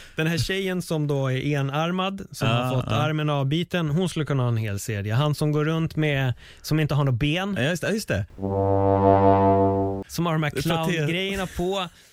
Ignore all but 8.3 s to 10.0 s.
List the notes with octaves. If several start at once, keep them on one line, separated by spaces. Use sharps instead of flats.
G2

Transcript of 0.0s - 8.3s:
den här tjejen som då är enarmad, som Ja, har fått ja. armen avbiten, hon skulle kunna ha en hel serie. Han som går runt med, som inte har något ben, Ja, just, det, just det.